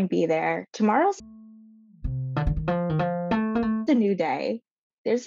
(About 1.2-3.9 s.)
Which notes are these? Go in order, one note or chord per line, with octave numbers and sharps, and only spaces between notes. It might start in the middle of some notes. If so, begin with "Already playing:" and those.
Already playing: A3
D3
C3
D3
D3
D#3
F3
D#3
F3
A3
A#3
A3